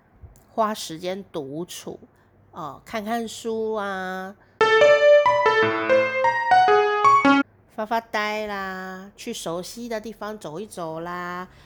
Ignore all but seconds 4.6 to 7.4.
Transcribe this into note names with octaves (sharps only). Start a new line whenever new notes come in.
A4
D5
B5
A4
A2
C5
A#5
F#5
G#4
C#6
C#4